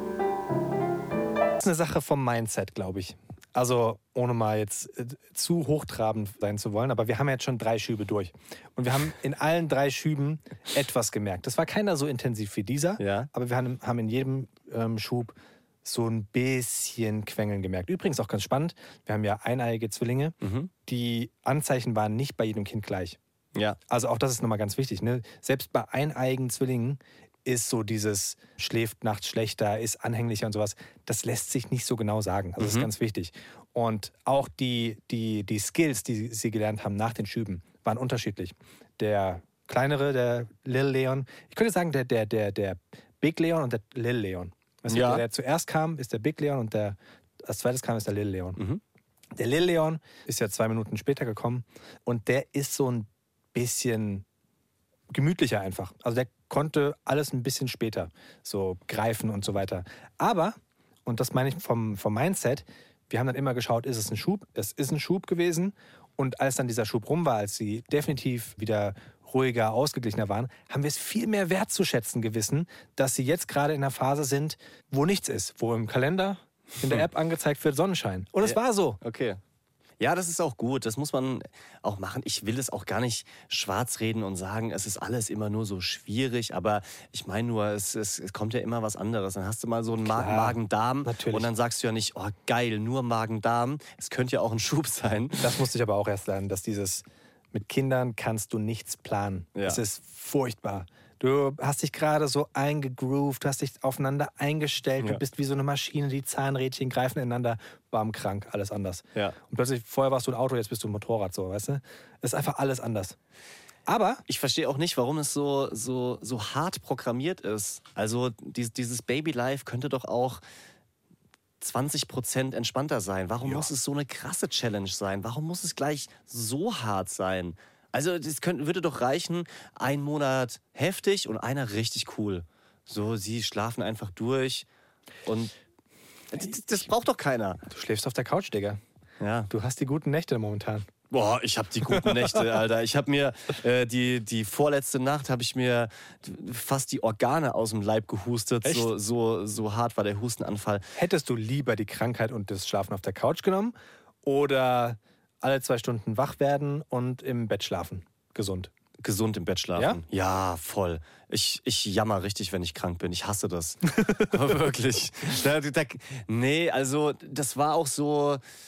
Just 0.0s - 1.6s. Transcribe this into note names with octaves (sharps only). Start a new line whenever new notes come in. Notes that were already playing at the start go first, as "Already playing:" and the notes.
Already playing: D2 D3 G3
G4
C#2 C#3 F3 E4
G4
F4
E2 E3 A3 D5
D5
E5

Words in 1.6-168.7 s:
ist eine Sache vom Mindset, glaube ich. Also ohne mal jetzt äh, zu hochtrabend sein zu wollen, aber wir haben jetzt schon drei Schübe durch. Und wir haben in allen drei Schüben etwas gemerkt. Das war keiner so intensiv wie dieser, Ja. aber wir haben, in jedem ähm, Schub so ein bisschen Quengeln gemerkt. Übrigens auch ganz spannend, wir haben ja eineiige Zwillinge. Die Anzeichen waren nicht bei jedem Kind gleich. ja. Also auch das ist nochmal ganz wichtig. Ne? Selbst bei eineigen Zwillingen ist so dieses schläft nachts schlechter, ist anhänglicher und sowas, das lässt sich nicht so genau sagen. Also das ist ganz wichtig. Und auch die, die, die Skills, die sie gelernt haben nach den Schüben, waren unterschiedlich. Der kleinere, der Lil Leon, ich könnte sagen, der, der, der, der Big Leon und der Lil Leon. Du, Ja. der, der zuerst kam, ist der Big Leon und der als zweites kam, ist der Lil Leon. Der Lil Leon ist ja zwei Minuten später gekommen und der ist so ein bisschen gemütlicher einfach. Also der konnte alles ein bisschen später so greifen und so weiter. Aber, und das meine ich vom, vom Mindset, wir haben dann immer geschaut, ist es ein Schub? Es ist ein Schub gewesen. Und als dann dieser Schub rum war, als sie definitiv wieder ruhiger, ausgeglichener waren, haben wir es viel mehr wertzuschätzen gewissen, dass sie jetzt gerade in einer Phase sind, wo nichts ist, wo im Kalender in der App angezeigt wird Sonnenschein. Und es Ja. war so. Okay. Ja, das ist auch gut. Das muss man auch machen. Ich will es auch gar nicht schwarz reden und sagen, es ist alles immer nur so schwierig. Aber ich meine nur, es, es, es kommt ja immer was anderes. Dann hast du mal so einen Klar, Magen-Darm natürlich. und dann sagst du ja nicht, oh geil, nur Magen-Darm. Es könnte ja auch ein Schub sein. Das musste ich aber auch erst lernen, dass dieses mit Kindern kannst du nichts planen. Ja. Es ist furchtbar. Du hast dich gerade so eingegroovt, du hast dich aufeinander eingestellt, Ja. du bist wie so eine Maschine, die Zahnrädchen greifen ineinander, bam, krank, alles anders. Ja. Und plötzlich, vorher warst du ein Auto, jetzt bist du ein Motorrad, so, weißt du? Es ist einfach alles anders. Aber Ich verstehe auch nicht, warum es so, so, so hart programmiert ist. Also dies, dieses Baby-Life könnte doch auch 20% entspannter sein. Warum muss es so eine krasse Challenge sein? Warum muss es gleich so hart sein? Also könnte, würde doch reichen, ein Monat heftig und einer richtig cool. So, sie schlafen einfach durch und das, das braucht doch keiner. du schläfst auf der Couch, Digga. Ja. Du hast die guten Nächte momentan. Boah, ich hab die guten Nächte, Alter. Ich hab mir äh, die, die vorletzte Nacht habe ich mir fast die Organe aus dem Leib gehustet. Echt? So, so, so hart war der Hustenanfall. Hättest du lieber die Krankheit und das Schlafen auf der Couch genommen oder alle zwei Stunden wach werden und im Bett schlafen? Gesund. Gesund im Bett schlafen. Ja, voll. Ich, ich jammer richtig, wenn ich krank bin. Ich hasse das. Aber wirklich. Nee, also das war auch so.